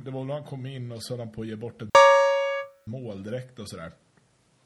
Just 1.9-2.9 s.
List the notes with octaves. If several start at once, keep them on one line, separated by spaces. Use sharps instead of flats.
C#5 A#5 D6